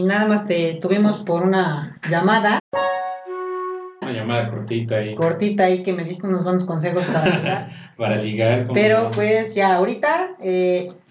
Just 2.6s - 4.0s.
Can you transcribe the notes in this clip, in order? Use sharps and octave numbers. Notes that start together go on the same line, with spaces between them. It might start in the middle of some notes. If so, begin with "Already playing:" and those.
C#5 F#5 A#5 C#6
F#4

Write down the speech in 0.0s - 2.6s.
Nada más te tuvimos por una llamada.